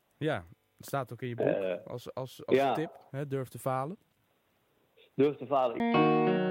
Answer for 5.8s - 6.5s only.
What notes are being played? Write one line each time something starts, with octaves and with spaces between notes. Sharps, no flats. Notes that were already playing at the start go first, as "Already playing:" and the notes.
Already playing: A#3
D#3 F#4
F#3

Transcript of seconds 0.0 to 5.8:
Ja, het staat ook in je boek uh, als, als, als ja. tip. Hè, durf te falen. Durf te falen.